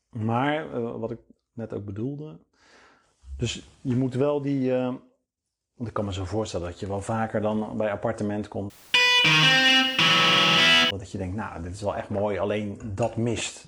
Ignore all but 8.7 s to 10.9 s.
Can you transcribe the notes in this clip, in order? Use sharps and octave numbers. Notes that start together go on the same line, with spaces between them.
B4
D#3
C4
E3 F#3
B3 E4